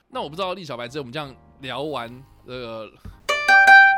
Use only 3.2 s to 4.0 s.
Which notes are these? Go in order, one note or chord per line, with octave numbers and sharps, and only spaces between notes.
D5
G5
G5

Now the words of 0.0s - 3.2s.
那我不知道立小白，这我们这样聊完这个。